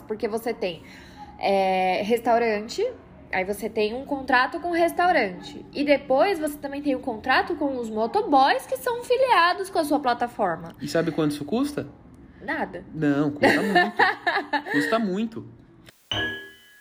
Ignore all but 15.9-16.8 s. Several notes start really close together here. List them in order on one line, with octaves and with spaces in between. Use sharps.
F#7 G7 G#6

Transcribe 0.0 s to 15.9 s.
porque você tem é, restaurante, aí você tem um contrato com o restaurante. E depois você também tem o contrato com os motoboys que são filiados com a sua plataforma. E sabe quanto isso custa? Nada. Não, custa muito. custa muito.